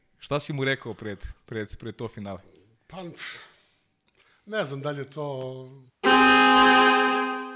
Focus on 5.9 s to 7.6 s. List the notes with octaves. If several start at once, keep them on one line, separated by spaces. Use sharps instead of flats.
C4 G#4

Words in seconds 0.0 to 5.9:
šta si mu rekao pred, pred, pred to finale? Pa, ne znam da li je to